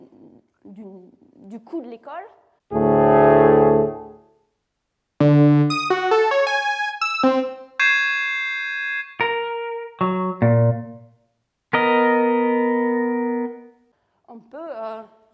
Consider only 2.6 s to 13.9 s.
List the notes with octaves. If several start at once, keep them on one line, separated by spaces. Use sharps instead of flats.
D2 A2 A3 G#4
D3
D#6
F#4
A4
C#5
G#5
E6
C4
C#6 G6 G#6 C7 D#7 E7
A#4
F#3
A#2
B3 A#4 D#5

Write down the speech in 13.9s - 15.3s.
on peut euh,